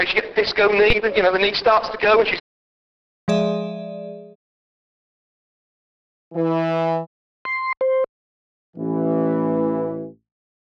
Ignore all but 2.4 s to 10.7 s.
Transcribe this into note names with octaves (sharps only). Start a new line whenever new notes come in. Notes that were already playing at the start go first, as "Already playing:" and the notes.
F3 G#3 G#4 D5 E5
E3
C6
C5
A1 E3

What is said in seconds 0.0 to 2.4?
she gets disco knee, and, you know, the knee starts to go and she's,